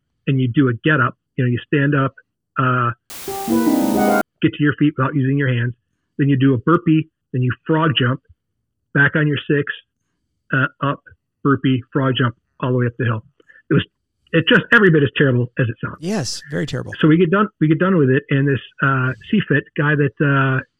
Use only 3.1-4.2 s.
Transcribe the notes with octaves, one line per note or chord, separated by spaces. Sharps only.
G4
A#3 E4 B4
C4 D4 D#4
G#3
G#3 G4 D#5 F#5
G4 B4 C5 F5 F#5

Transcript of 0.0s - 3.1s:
and you do a get up. You know, you stand up, uh,